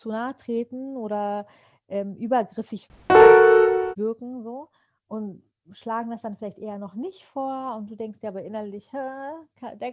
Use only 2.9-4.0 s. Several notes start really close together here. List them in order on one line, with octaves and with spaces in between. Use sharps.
F#4 A4 A#4